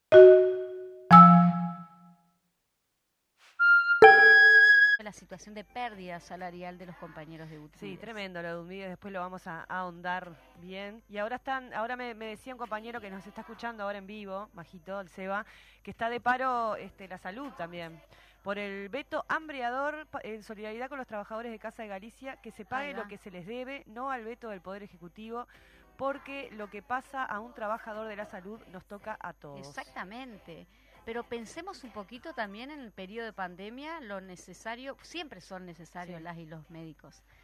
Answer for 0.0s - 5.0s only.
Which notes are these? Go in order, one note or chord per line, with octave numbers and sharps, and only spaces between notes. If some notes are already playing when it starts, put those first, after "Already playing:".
F#4 D#5
F3 G#5 E6
F6
A4 G5 G#6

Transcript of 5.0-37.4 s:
de la situación de pérdida salarial de los compañeros de UTMIDES. Sí, tremendo lo de Unmides, después lo vamos a, a ahondar bien. Y ahora están, ahora me, me decía un compañero que nos está escuchando ahora en vivo, Majito, el Seba, que está de paro este, la salud también. Por el veto hambreador en solidaridad con los trabajadores de Casa de Galicia, que se pague lo que se les debe, no al veto del Poder Ejecutivo, porque lo que pasa a un trabajador de la salud nos toca a todos. Exactamente. Pero pensemos un poquito también en el periodo de pandemia, lo necesario, siempre son necesarios Sí. las y los médicos,